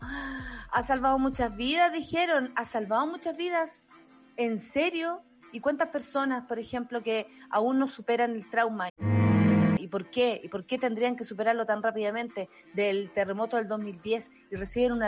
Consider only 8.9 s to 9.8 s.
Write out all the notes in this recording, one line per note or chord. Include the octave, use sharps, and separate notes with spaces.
G#2 E3 A#3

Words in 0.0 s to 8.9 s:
Ha salvado muchas vidas, dijeron, ha salvado muchas vidas. ¿En serio? ¿Y cuántas personas, por ejemplo, que aún no superan el trauma?